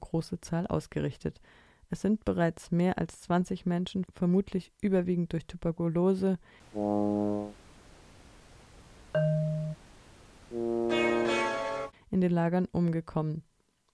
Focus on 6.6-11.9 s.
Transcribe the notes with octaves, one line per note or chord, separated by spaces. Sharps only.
G#2
D#3
A#2
G#2 D3 D#4
C3 A3 C#4